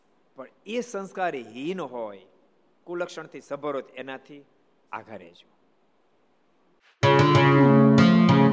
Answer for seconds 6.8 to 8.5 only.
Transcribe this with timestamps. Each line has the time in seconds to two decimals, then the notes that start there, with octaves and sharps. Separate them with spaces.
7.02 C#3 F4
7.19 D3
7.35 C#3
7.66 A3
7.98 F3
8.29 C#3 A3